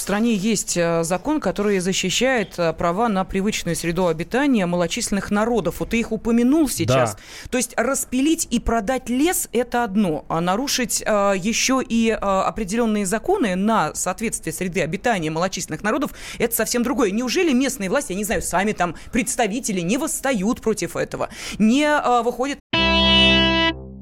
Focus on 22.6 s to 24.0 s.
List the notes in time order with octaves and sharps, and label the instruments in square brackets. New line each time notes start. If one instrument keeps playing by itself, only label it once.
[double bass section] C2 [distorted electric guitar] E4